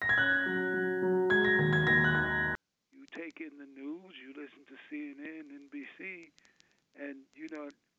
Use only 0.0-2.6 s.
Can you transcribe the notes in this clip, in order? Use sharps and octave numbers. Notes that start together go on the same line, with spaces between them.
A#6
G#6
C#4 F#6
F#3
F#3
F#3
G#3 G#6
A#6
D#2 G#6
G#6
D#2 A#6
F#6
D#3 G#6